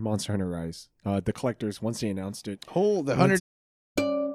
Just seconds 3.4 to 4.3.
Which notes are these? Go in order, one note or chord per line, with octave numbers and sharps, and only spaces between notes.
C#4 D5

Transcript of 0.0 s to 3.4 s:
Monster Hunter Rise. Uh, the collectors once they announced it. Hold the hundred